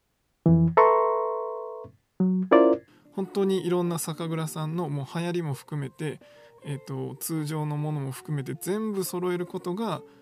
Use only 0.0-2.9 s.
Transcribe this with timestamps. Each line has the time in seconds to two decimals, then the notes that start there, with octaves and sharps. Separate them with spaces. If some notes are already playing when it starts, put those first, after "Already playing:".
0.46 F2 E3
0.77 A4 B4 E5 A#5 C6 C#6
2.20 F#3
2.51 C#4 E4 F4 A#4 C5 D5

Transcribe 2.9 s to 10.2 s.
本当にいろんな酒蔵さんのもう流行りも含めて、えーと、通常のものも含めて全部揃えることが